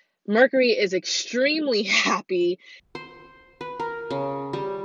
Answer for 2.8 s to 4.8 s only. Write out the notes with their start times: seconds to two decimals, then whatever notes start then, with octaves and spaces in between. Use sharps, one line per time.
2.95 C5
3.61 B4
3.80 A#4
4.10 C#3
4.53 G3